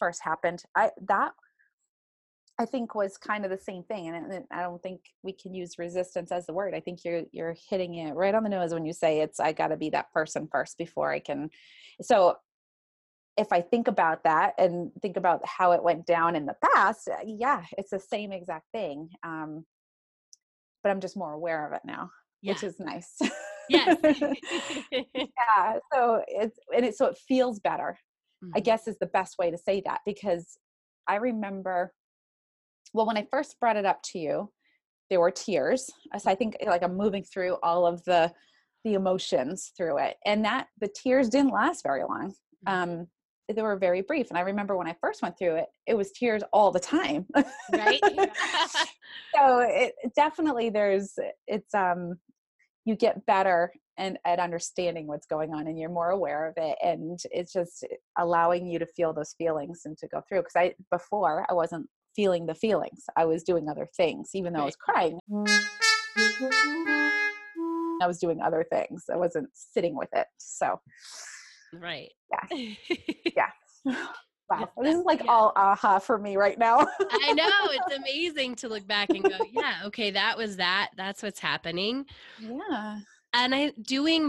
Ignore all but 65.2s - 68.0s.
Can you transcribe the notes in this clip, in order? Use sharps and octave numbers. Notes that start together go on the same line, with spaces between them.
G#3
G#4
A4
A3 G#4
C4
A4
D4
E4
D4 G#4
E4